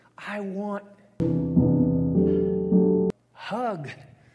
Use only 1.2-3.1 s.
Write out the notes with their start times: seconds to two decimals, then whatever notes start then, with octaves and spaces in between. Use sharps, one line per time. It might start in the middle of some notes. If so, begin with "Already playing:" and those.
Already playing: E2 C3 E3 B3 D4
1.56 E2 C3 E3 B3 D4
2.14 F#3 A3 D4 G4
2.71 F#3 A3 D4 G4